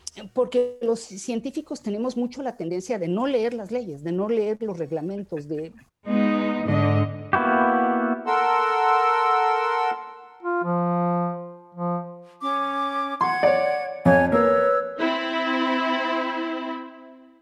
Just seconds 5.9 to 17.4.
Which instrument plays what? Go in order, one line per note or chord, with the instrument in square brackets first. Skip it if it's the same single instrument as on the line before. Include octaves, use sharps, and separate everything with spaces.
[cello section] G#3 B3 D#4
G#2 D3 D#5
[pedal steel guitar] A#3 B3 E4 F#4 G4
[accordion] A4 A#4 F#5 C6 E6
[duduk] F4
F3
F3
[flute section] C#4 D6
[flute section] F#5 G#6 [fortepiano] C6
[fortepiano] C#5 D5
[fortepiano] F2 [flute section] C#5 G#5
[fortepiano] A#3 A#4 [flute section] B4 C#5 E6
[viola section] C4 E4